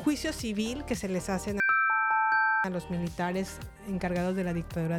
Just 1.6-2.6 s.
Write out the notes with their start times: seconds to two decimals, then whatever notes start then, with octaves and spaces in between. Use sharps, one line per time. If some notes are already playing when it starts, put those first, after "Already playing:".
Already playing: G6 D7
1.69 E6
1.90 A5
2.10 A5
2.32 G6